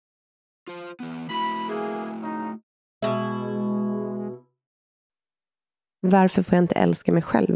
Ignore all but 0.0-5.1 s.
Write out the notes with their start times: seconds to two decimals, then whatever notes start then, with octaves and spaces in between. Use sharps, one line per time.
0.68 F4 C5
1.00 E3 B3
1.29 A3 E4 F#4 B5
1.68 E3 A#3 G#4
2.21 C#3 D#4
3.02 B2 G#3 E4